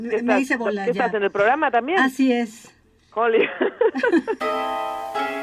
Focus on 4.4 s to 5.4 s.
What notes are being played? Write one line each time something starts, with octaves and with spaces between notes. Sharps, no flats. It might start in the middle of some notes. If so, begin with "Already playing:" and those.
C4 E4 A4 D#5
C#4 F4 G#4 E5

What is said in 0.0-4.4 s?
Me- ¿Qué me estás, hice bola ¿qué ya. estás en el programa también? Así es. Jolly.